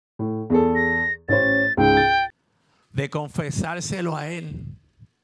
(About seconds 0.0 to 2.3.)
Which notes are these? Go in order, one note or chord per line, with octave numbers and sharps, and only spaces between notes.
A2
E2 G#4 A4
A#6
A1 C#4 C5 A6
C#2 G#2 G5
A6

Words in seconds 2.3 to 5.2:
De confesárselo a Él.